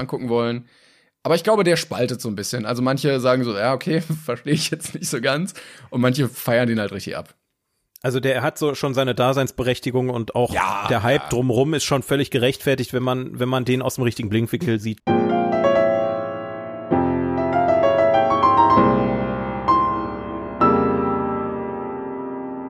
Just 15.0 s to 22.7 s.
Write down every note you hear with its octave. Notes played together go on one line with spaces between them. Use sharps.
A#2 F3 G#3 C4 G5
F5
E5
C#5
E5
F2 C3 F3
E5
F5
E5
C#5
E5
G5
C#6
C6
A#5
C6
C2 A#2 G#3 C4
C6
F2 C#3 G3 A#3 E6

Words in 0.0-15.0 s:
angucken wollen. Aber ich glaube, der spaltet so ein bisschen. Also manche sagen so, ja, okay, verstehe ich jetzt nicht so ganz. Und manche feiern den halt richtig ab. Also der hat so schon seine Daseinsberechtigung und auch Ja, der Hype ja. drumrum ist schon völlig gerechtfertigt, wenn man wenn man den aus dem richtigen Blinkwinkel sieht,